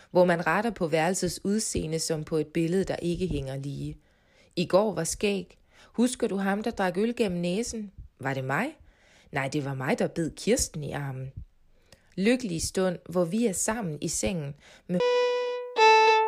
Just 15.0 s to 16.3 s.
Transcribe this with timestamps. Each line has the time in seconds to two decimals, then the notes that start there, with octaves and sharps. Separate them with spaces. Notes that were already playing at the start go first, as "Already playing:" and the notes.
Already playing: B4
15.78 A4